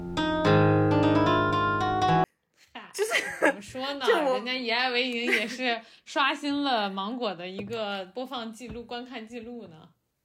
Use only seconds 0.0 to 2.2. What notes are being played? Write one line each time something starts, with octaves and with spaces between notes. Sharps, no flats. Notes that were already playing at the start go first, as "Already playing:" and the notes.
Already playing: F2
D#4
G#2 D#3
D4
D#4
E4
F4
F4
F#4
F#4
E3